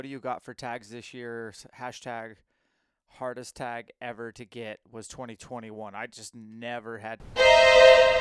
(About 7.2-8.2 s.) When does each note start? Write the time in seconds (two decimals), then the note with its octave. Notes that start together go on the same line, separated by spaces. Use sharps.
7.38 C5 D#5 E5 A#5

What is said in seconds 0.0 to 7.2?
do you got for tags this year? Hashtag hardest tag ever to get was 2021. I just never had